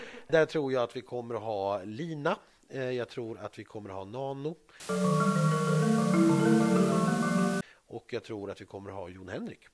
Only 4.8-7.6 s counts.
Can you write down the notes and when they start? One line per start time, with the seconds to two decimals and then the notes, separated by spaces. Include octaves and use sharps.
4.89 F#3 A4
5.04 D#3
5.20 G3
5.36 D#3
5.51 F#3 A#4
5.67 D#3 A4
5.82 A3
5.98 F#3
6.14 G3 E4
6.29 D3
6.40 A4
6.45 A3 A#4
6.60 F#3 A4
6.76 G#3 G4
6.92 E3
7.07 A#3
7.23 F#3
7.38 A#3 G4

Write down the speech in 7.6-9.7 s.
och jag tror att vi kommer att ha Jon Henrik.